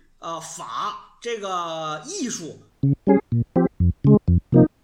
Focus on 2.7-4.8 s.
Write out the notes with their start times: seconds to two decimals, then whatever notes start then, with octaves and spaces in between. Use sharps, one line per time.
2.83 C#3
3.07 G3 C#4 G#4
3.32 A#2
3.56 F3 C4 G4
3.80 F2
4.04 C#3 G#3
4.28 F2
4.52 C3 F3 A#3 D#4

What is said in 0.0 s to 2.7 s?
呃法这个艺术。